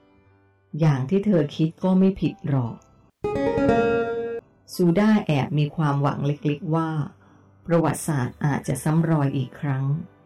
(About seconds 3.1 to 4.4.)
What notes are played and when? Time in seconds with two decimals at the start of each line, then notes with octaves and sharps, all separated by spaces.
3.24 G#4
3.35 C#4
3.47 A#4
3.58 C#4
3.69 A#3